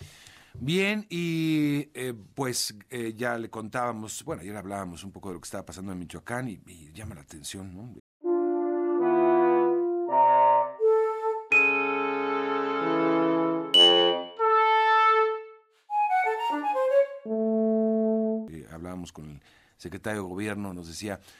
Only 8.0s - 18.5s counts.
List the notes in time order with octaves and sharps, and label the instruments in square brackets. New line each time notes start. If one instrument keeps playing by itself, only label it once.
[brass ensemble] D4 [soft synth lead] F4
[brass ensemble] E3 B3
[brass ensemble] C3 A#5 [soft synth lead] D5
[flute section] A4
[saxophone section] C#3 G#3 A4 [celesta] D#7
[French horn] E3
[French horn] F2 [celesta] F#7
[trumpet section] A4
[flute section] G#5
F#5
A4
A#5
D4
G#5
C5
C#5
[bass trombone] A3